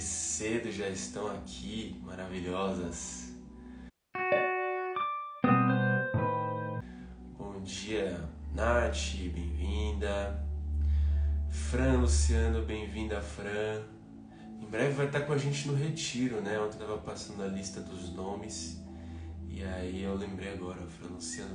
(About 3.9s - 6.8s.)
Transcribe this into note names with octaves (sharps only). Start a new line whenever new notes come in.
F#4
D5
D6
B2 G3 B3 C4 D#6
C5
A2 D#3 B4